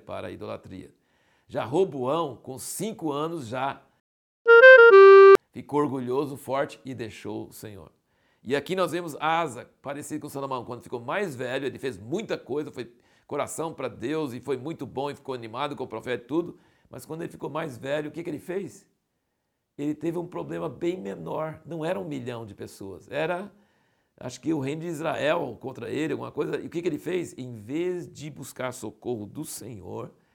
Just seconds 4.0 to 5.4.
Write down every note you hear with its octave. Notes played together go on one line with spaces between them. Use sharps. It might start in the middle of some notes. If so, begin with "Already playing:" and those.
A#4
C5
A#4
G4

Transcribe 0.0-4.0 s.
para a idolatria. Já Roboão, com cinco anos, já